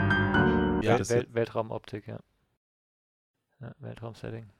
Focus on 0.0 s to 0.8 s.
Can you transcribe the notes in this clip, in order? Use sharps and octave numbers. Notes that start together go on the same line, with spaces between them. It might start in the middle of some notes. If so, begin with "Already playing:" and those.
Already playing: G#1 G2 D3 G6
G6
D2 D3 F#3 A#3 F#6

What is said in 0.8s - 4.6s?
Wel Wel Weltraumoptik, ja. Ja Weltraumsetting.